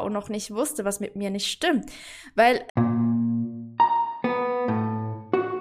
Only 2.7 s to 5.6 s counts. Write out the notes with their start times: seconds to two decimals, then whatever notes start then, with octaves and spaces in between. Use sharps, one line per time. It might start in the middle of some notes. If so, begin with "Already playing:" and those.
2.77 A#2
3.80 A#5
4.24 B3
4.68 A2
5.33 F#4